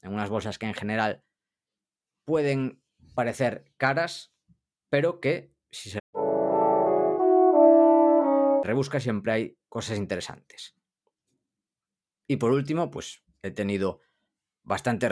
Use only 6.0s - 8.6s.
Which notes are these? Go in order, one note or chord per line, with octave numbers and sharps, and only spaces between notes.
F#2 C#3 E3 G3 A4 B4
G4 A4
F#4 G#4
E4 F#4
D4 E4
C#4 D#4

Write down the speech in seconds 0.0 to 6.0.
en unas bolsas que en general pueden parecer caras, pero que si se